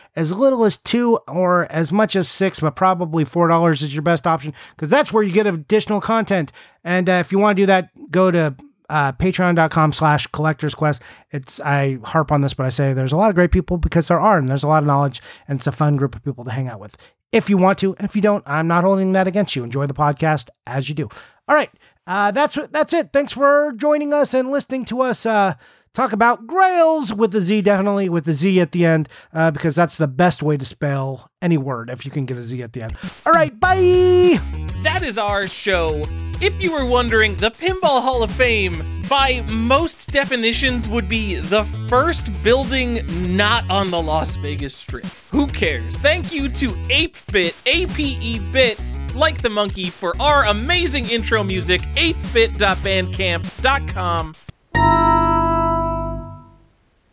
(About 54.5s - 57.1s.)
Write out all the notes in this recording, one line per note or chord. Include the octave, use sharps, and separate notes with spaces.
G1 E4 A#5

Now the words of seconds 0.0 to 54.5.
as little as two or as much as six, but probably four dollars is your best option because that's where you get additional content. And uh, if you want to do that, go to uh, patreon.com slash collectors quest. It's i harp on this but i say there's a lot of great people because there are and there's a lot of knowledge and it's a fun group of people to hang out with. If you want to if you don't i'm not holding that against you. Enjoy the podcast as you do. All right uh, that's that's it. Thanks for joining us and listening to us uh, talk about Grails with the Z, definitely with the Z at the end, uh, because that's the best way to spell any word if you can get a Z at the end. All right, bye. That is our show. If you were wondering, the Pinball Hall of Fame, by most definitions, would be the first building not on the Las Vegas Strip. Who cares? Thank you to ApeBit, A-P-E Bit, like the monkey, for our amazing intro music, apebit.bandcamp.com.